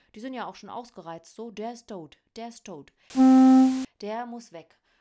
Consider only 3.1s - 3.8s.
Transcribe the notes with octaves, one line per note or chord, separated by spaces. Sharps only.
C4